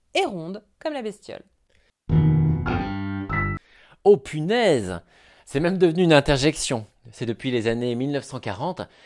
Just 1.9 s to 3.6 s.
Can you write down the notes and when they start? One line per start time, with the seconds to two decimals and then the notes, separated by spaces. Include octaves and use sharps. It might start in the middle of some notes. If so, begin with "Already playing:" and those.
2.09 F1 D#2 B2
2.66 G1 F2 B2 G5 F6
2.79 G2
3.29 G1 E6 B6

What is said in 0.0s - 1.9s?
et ronde comme la bestiole.